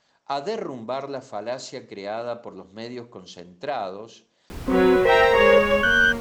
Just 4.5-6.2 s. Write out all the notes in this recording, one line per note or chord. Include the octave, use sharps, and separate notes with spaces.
F#3 C4 B4
A#4 C5 E5 G5 A#5
G#3 C#5
A#3 F#6 G6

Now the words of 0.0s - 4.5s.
a derrumbar la falacia creada por los medios concentrados